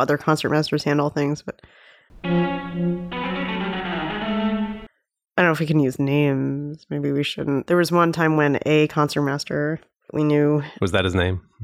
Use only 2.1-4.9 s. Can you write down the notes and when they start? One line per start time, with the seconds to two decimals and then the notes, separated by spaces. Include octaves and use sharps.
2.24 F3 C#4
2.74 F3
3.12 B3
3.23 F#3 C4
3.36 C#4
3.48 A3
3.61 G3
3.73 F#3
3.85 F3
3.92 E3
3.97 D#3
4.10 G#3
4.22 G#3 A3